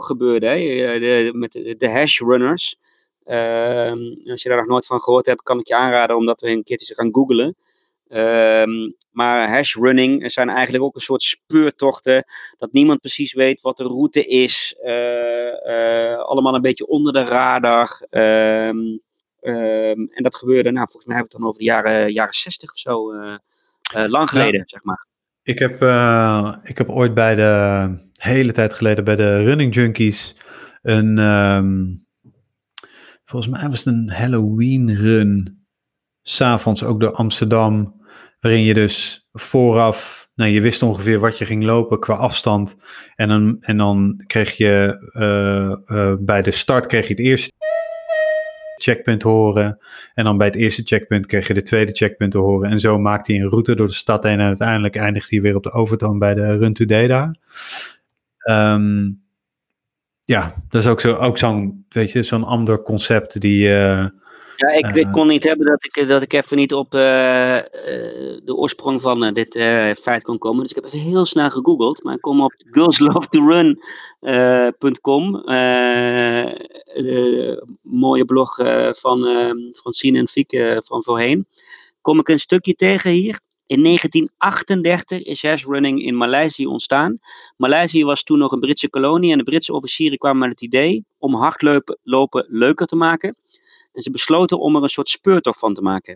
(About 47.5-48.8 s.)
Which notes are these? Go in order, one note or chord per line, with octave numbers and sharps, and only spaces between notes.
D#5
E5
E5
D#5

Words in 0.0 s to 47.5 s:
gebeurde. Hè, eh, de, met de, de hash runners. Ehm, als je daar nog nooit van gehoord hebt, kan ik je aanraden om dat weer een keertje te gaan googlen. Ehm, maar hashrunning zijn eigenlijk ook een soort speurtochten. Dat niemand precies weet wat de route is. eh, eh, allemaal een beetje onder de radar. Ehm, ehm, en dat gebeurde, nou, volgens mij hebben we het dan over de jaren, jaren 60 of zo. eh, lang geleden, zeg maar. Ik heb, ik heb ooit bij de, hele tijd geleden bij de Running Junkies een, volgens mij was het een Halloween run, s'avonds ook door Amsterdam, waarin je dus vooraf, nou je wist ongeveer wat je ging lopen qua afstand. En dan, en dan kreeg je eh, eh, bij de start kreeg je het eerste